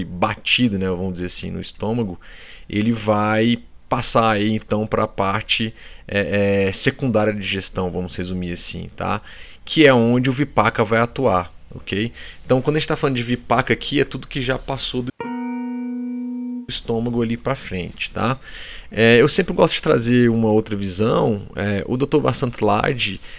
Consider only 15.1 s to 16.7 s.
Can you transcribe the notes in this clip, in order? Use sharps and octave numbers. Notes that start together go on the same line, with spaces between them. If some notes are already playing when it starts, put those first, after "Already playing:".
B3 A#4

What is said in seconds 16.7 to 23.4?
estômago ali para frente, tá? É, eu sempre gosto de trazer uma outra visão. É, o Dr. Vasant Lad,